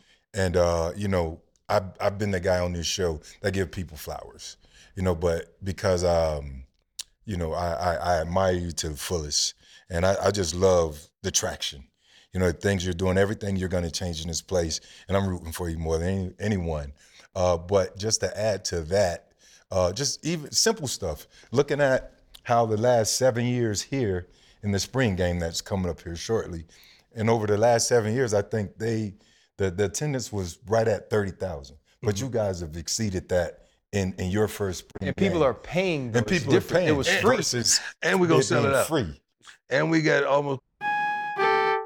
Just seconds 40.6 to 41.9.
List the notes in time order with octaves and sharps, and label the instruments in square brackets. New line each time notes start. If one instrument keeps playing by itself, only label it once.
[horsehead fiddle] G#5
G4 A4